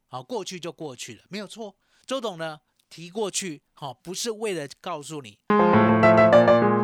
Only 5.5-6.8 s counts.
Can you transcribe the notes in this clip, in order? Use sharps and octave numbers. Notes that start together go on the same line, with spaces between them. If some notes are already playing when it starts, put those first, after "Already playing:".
Already playing: G#3
F3
A2
A2
F3 E5
F3 E5
A#2 D5
A#2 D5
G#3